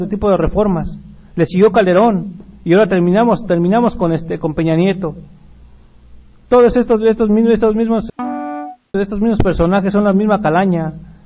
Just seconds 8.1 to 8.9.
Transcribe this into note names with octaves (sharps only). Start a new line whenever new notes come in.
B3 D4 F#5